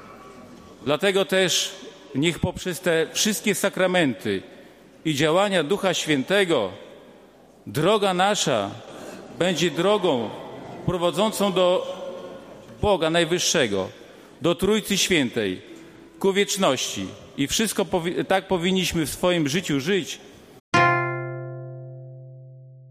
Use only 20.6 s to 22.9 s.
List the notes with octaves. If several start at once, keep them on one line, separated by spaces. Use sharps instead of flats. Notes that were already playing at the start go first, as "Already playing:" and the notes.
C3 F4